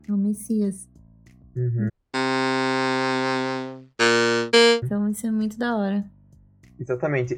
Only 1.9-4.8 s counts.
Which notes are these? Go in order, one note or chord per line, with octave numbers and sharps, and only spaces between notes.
C3
A#2
A#3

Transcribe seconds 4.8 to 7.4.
Então isso é muito da hora. Exatamente.